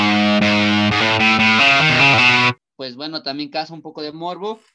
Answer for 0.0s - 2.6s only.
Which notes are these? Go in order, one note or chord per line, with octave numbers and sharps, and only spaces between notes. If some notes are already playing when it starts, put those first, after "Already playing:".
Already playing: G#2
G#2
G#2
A2
A2
A2
C#3
D#3
B2
C#3
A2
B2